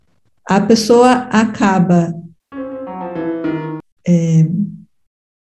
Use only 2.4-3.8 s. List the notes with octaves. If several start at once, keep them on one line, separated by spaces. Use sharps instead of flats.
C#4
C4
C4
F#3
F3
E3
D#3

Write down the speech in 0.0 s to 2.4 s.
a pessoa acaba.